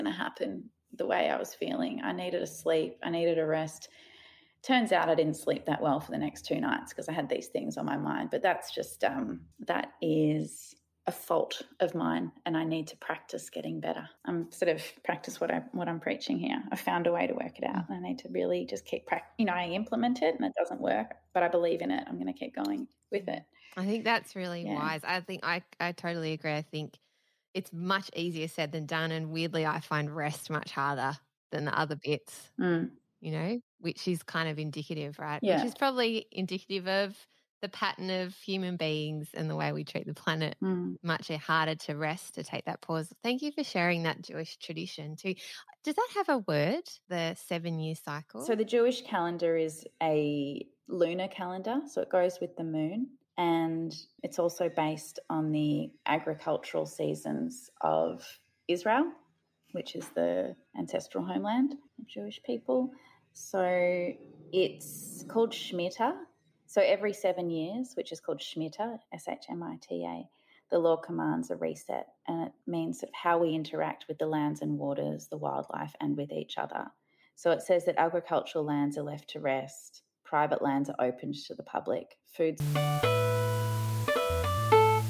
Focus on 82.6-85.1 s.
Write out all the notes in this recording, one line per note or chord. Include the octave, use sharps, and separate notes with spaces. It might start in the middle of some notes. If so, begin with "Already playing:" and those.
Already playing: D3
D5 F#5
A2 B4 E5
D5
B4 E5
E2
F#2 D5
A2
A4